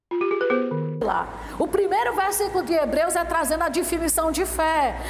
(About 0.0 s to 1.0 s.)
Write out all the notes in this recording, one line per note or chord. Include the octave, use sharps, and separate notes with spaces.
F4
G4
G#4
B4
B3 G#4 C5
D#3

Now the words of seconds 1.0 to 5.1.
lá. O primeiro versículo de Hebreus é trazendo a definição de fé.